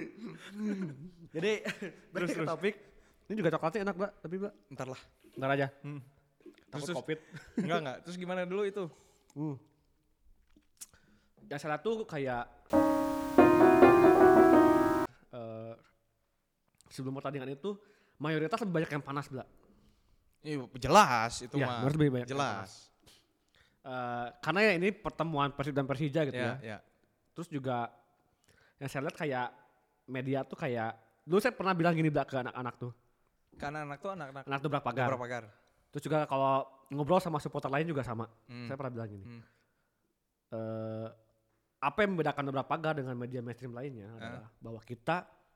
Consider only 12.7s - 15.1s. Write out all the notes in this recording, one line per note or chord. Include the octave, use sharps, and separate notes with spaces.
C#4 D#4
D#4 F4
E4 F#4
F4 G4
E4 F#4
G4
E4 F#4
E4 F#4
D#4 F4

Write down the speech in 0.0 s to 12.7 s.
Jadi terus ke topik. Ini juga coklatnya enak, Mbak, tapi Mbak. Ntar lah. Ntar aja. Hmm. Takut Terus- covid. Enggak enggak. Terus gimana dulu itu? Hmm. Yang salah tuh kayak